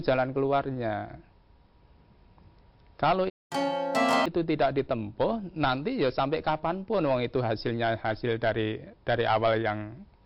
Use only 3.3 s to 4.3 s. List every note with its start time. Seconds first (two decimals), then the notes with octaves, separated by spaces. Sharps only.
3.52 F3 C#4
3.95 A#3 C4 E5
4.08 C4 D#4 F4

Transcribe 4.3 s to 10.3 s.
itu tidak ditempuh, nanti ya sampai kapan pun uang itu hasilnya hasil dari dari awal yang